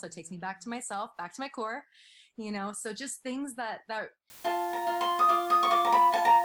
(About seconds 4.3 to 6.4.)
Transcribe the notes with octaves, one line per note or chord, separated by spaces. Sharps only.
F4 A5
A#5
F4
C6
D#6
F4 D6
D#6
C#6
F4 D6
A#5
B5
F4 A5
A#5